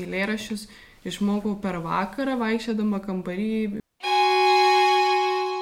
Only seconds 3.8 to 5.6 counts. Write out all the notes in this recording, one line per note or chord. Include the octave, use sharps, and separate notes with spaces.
F#4 G#5 C6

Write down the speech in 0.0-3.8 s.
eilėraščius, išmokau per vakarą, vaikščiodama kambarį